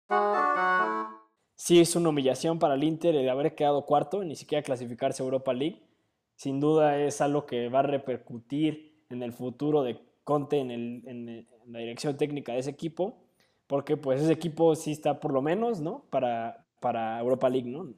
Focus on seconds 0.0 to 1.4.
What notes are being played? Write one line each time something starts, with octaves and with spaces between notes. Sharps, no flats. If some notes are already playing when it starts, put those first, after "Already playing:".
G#3 F#4 F#5
D4 F#4 A4 A5
F#3 F#4 F#5
A3 E4